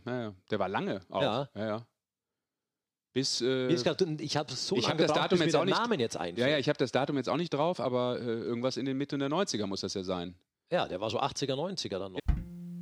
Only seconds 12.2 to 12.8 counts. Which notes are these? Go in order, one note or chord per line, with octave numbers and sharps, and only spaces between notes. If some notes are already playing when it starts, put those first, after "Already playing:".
D#3
F3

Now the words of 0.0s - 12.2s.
ja. Der war lange auch. Ja. ja, ja. Bis, äh, ich habe so ich hab das Datum jetzt auch nicht, Namen jetzt einfällt. Ja, ja, ich habe das Datum jetzt auch nicht drauf, aber äh, irgendwas in den Mitte der 90er muss das ja sein. Ja, der war so 80er, 90er dann noch.